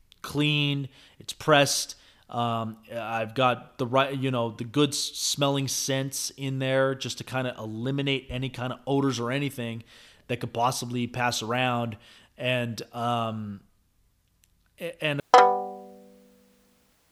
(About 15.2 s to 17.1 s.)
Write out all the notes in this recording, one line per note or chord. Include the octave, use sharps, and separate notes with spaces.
G3 B3